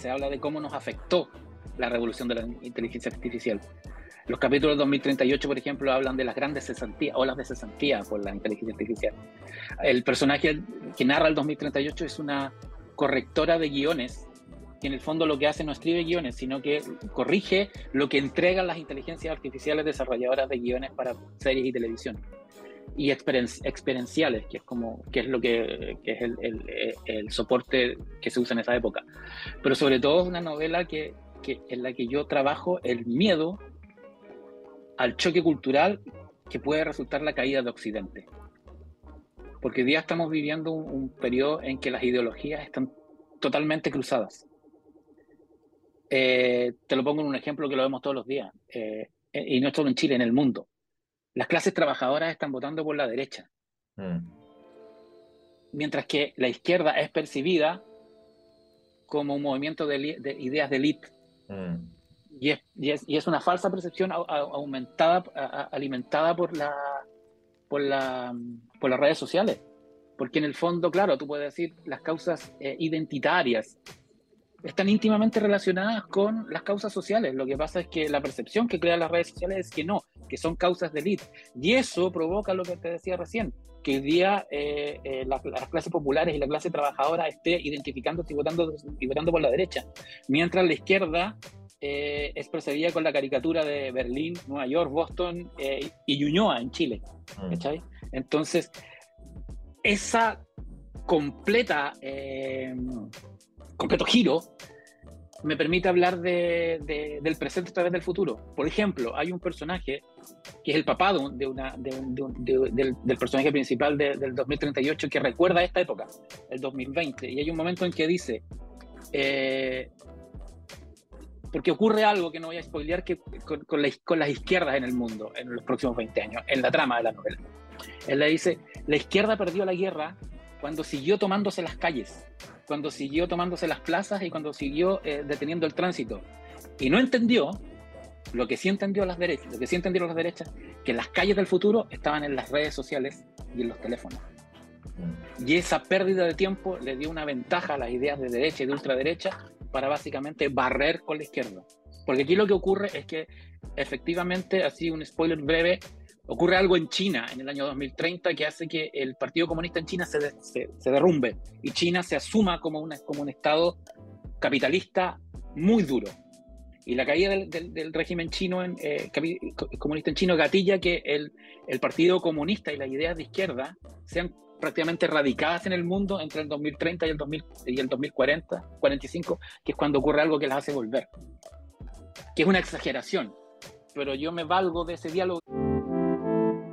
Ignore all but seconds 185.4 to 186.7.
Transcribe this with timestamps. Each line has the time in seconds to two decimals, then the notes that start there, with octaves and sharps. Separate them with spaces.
185.49 E2 D3 A3 C4 G4
185.85 F3 C4 E4 G4
186.20 E3 A3 E4 A4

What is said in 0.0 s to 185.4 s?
se, habla de cómo nos afectó la revolución de la inteligencia artificial. Los capítulos 2038, por ejemplo, hablan de las grandes cesantías, olas de cesantía por la inteligencia artificial. El personaje que narra el 2038 es una correctora de guiones que en el fondo lo que hace no escribe guiones, sino que corrige lo que entregan las inteligencias artificiales desarrolladoras de guiones para series y televisión. Y experienciales, que es como que es lo que, que es el, el, el, soporte que se usa en esa época. Pero sobre todo es una novela que, que, en la que yo trabajo el miedo al choque cultural que puede resultar la caída de Occidente. Porque hoy día estamos viviendo un, un periodo en que las ideologías están totalmente cruzadas. Eh, te lo pongo en un ejemplo que lo vemos todos los días, eh, y no solo en Chile, en el mundo. Las clases trabajadoras están votando por la derecha, mm. mientras que la izquierda es percibida como un movimiento de, ideas de élite. Mm. Y, es, y, es, una falsa percepción aumentada, alimentada por, la, por, la, por las redes sociales. Porque en el fondo, claro, tú puedes decir las causas eh, identitarias, están íntimamente relacionadas con las causas sociales. Lo que pasa es que la percepción que crean las redes sociales es que no, que son causas de élite. Y eso provoca lo que te decía recién, que hoy día eh, eh, las, clases populares y la clase trabajadora esté identificándose y votando, y votando por la derecha, mientras la izquierda eh, es procedida con la caricatura de Berlín, Nueva York, Boston y Ñuñoa en Chile. Mm. Entonces, esa completa completo giro, me permite hablar de, del presente a través del futuro. Por ejemplo, hay un personaje que es el papá de, una, del, personaje principal del 2038 que recuerda esta época, el 2020, y hay un momento en que dice, eh, porque ocurre algo que no voy a spoilear que con, con, con, las izquierdas en el mundo en los próximos 20 años, en la trama de la novela. Él le dice, la izquierda perdió la guerra cuando siguió tomándose las calles cuando siguió tomándose las plazas y cuando siguió eh, deteniendo el tránsito. Y no entendió lo que sí entendió las derechas, lo que sí entendieron las derechas, que las calles del futuro estaban en las redes sociales y en los teléfonos. Y esa pérdida de tiempo le dio una ventaja a las ideas de derecha y de ultraderecha para básicamente barrer con la izquierda. Porque aquí lo que ocurre es que efectivamente, así un spoiler breve, ocurre algo en China en el año 2030 que hace que el Partido Comunista en China se, se, derrumbe y China se asuma como, una, como un Estado capitalista muy duro. Y la caída del, del, régimen chino en, eh, comunista en chino gatilla que el, el, Partido Comunista y las ideas de izquierda sean prácticamente radicadas en el mundo entre el 2030 y el, 2000, y el 2040, 45, que es cuando ocurre algo que las hace volver. Que es una exageración, pero yo me valgo de ese diálogo